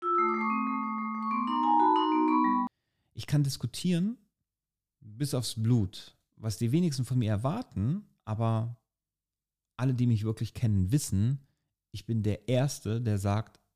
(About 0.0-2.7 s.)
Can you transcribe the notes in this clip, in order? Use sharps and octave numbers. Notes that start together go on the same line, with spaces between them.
F4 E6
A3 D#6
D6
A3
C#6 D#6
C4
A3
A3
A3
A3
C#6
B3 C6 D6
D#4 A#5 C6
D#4 G#5 A#5
F#4 A5 B5
D#4 A#5 C6
B3
B3 B5 C#6
G3